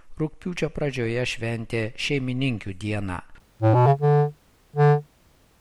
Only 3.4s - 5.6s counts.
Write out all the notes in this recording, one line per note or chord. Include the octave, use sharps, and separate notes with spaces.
A2
B2
C#3
D3
D3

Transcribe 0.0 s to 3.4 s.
rūpiučio pradžioje šventė šeimininkių dieną